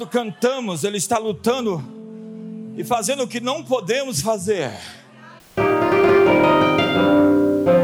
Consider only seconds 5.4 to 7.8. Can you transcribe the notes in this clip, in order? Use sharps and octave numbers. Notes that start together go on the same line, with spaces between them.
A#2 A#3 D#4 G4
F4
G4
F4
G4
C3 D#3 G3 A#4
D#5
G5
F5
G2 G3 C4
F3 C4 F4